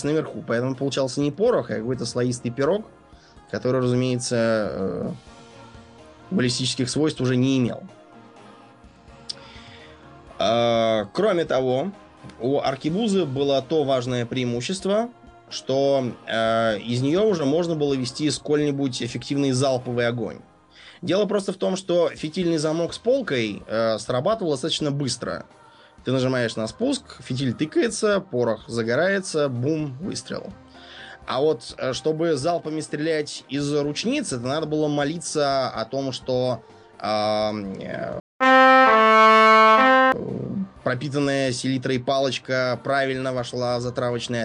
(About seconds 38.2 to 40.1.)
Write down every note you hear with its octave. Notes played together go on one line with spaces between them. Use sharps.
C4
A3
C4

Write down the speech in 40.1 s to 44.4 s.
пропитанная селитрой палочка правильно вошла в затравочное